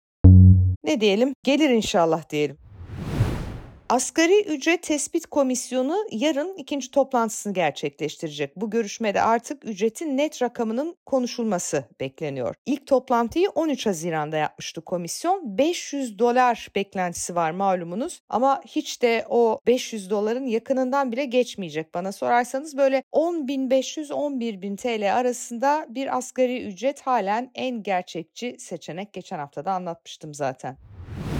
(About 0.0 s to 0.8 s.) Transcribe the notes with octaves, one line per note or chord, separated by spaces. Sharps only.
F#2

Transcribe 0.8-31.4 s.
Ne diyelim? Gelir inşallah diyelim. Asgari ücret tespit komisyonu yarın ikinci toplantısını gerçekleştirecek. Bu görüşmede artık ücretin net rakamının konuşulması bekleniyor. İlk toplantıyı 13 Haziran'da yapmıştı komisyon. 500 dolar beklentisi var malumunuz ama hiç de o 500 doların yakınından bile geçmeyecek. Bana sorarsanız böyle 10.500-11.000 TL arasında bir asgari ücret halen en gerçekçi seçenek. Geçen hafta da anlatmıştım zaten.